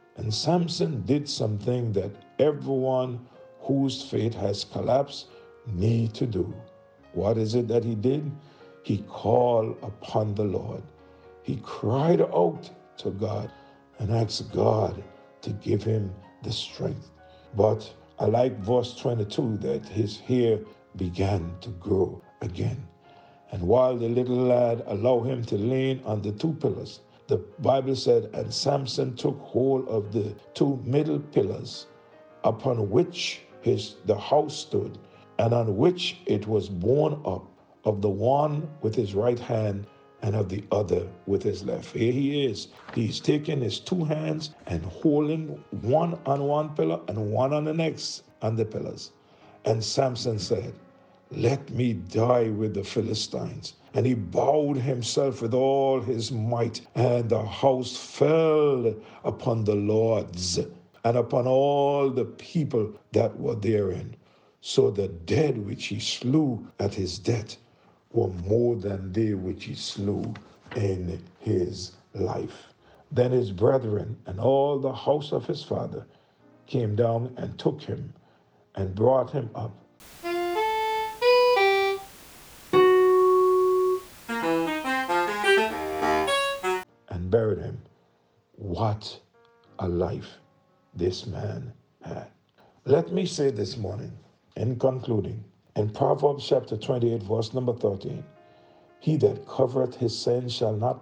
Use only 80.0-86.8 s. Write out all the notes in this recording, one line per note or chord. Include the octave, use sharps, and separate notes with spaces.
F4
A4
B4
G4
F#4
A#3
E3
D#4
C4
F3
G#3
G4
A3
D#2
D#2
C#5
F#3